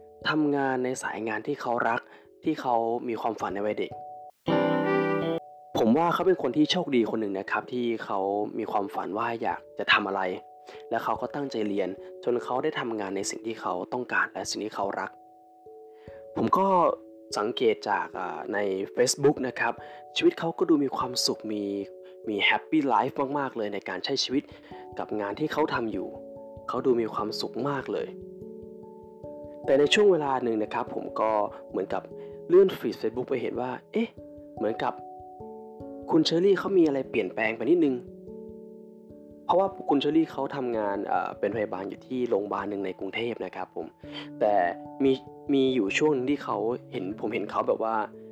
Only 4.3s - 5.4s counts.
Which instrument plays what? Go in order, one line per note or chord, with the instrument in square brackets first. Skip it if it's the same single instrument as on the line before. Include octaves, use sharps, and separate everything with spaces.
[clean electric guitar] E3 G3 D4 [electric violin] C4
[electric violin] G4
[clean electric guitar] E3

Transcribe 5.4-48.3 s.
ผมว่าเขาเป็นคนที่โชคดีคนหนึ่งนะครับ ที่เขามีความฝันว่าอยากจะทำอะไรและเขาก็ตั้งใจเรียนจนเขาได้ทำงานในสิ่งที่เขาต้องการและสิ่งที่เขารักผมก็สังเกตจากใน Facebook นะครับ ชีวิตเขาก็ดูมีความสุขมีมีแฮปปี้ไลฟ์มากๆเลยในการใช้ชีวิตกับงานที่เขาทำอยู่เขาดูมีความสุขมากเลยแต่ในช่วงเวลาหนึ่งนะครับ ผมก็เหมือนกับเลื่อนฟีดเฟซบุ๊กไปเห็นว่า เอ๊ะเหมือนกับคุณเชอรี่เขามีอะไรเปลี่ยนแปลงไปนิดนึงเพราะว่าคุณเชอรี่เขาทำงานเป็นพยาบาลอยู่ที่โรงพยาบาลหนึ่งในกรุงเทพนะครับผมแต่มีมีอยู่ช่วงนึงที่เขาเห็นผมเห็นเขาแบบว่า